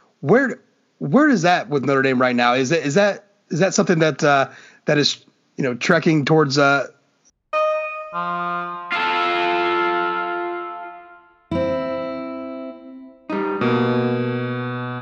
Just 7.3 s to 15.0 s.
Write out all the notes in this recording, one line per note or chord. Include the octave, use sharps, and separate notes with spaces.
D#5
F3
F4 A4
C4 E4
G3 D#4
B2 A#3